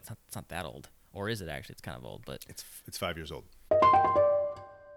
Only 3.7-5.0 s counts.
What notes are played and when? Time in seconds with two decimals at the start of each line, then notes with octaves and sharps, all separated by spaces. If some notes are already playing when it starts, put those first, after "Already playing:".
3.71 D#5
3.82 C6
3.93 G5
4.04 C6
4.16 D5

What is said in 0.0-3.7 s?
It's not, it's not that old, or is it actually? It's kind of old, but It's it's five years old.